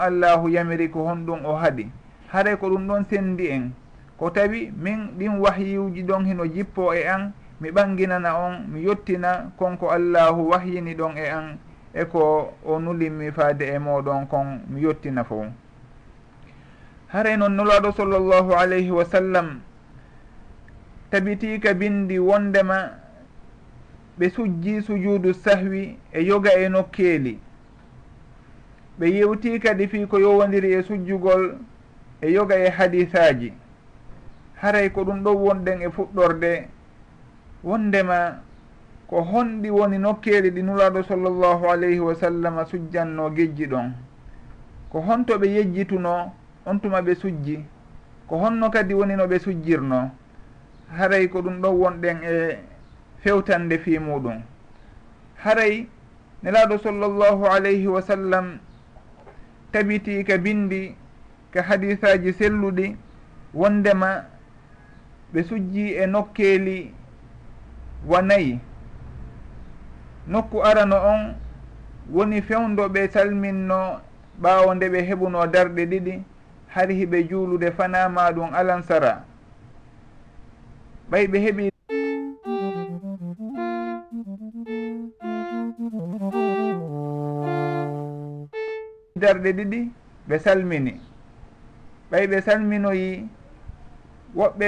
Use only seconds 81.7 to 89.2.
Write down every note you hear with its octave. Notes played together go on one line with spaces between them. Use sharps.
C#4 A4
A#3 G4
G3
F3
F3
G3
F3
A3
C#4
A#3 F4
A#3
G3
A3
A#3
A#3 A4
A3 F4
A#3
A#3
A3
E3
F3
A3
G3
A#3 G4
A3
G3
A3
F3
E3
D3
F4
A4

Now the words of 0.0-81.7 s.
allahu yamiri ko honɗum o haaɗi haray ko ɗum ɗon sendi en. Ko tawi min ɗin wahyuji ɗon hino jippo e an mi ɓanginana on mi yettina konko allahu wahyini ɗon e an e ko o nulimmi faade e moɗon kon mi yettina fo. Haray noon nulaɗo sallllahu alayhi wa sallam tabitika bindi wondema ɓe sujji sujuudu sahwi e yoga e nokkeeli. Ɓe yewti kadi fii ko yowodiri e sujjugol e yoga e hadisaji haray ko ɗum ɗo wonɗen e fuɗɗorde wondema ko honɗi woni nokkeli ɗi nulaɗo sallllahu alayhi wa sallam sujjanno gejji ɗon. Ko honto ɓe yejjituno on tuma ɓe sujji. Ko honno kadi woni no ɓe sujjirno haray ko ɗum ɗon wonɗen e fewtande fi muɗum haray nelaɗo sallllahu alayhi wa sallam tabiti ka bindi ka hadisaji selluɗi wondema ɓe sujji e nokkeeli wa nayi. Nokku arano on woni fewndo ɓe salminno ɓaawo nde ɓe heɓuno darɗe ɗiɗi har hiɓe juulude fanama ɗum alansara. Ɓay ɓe heɓi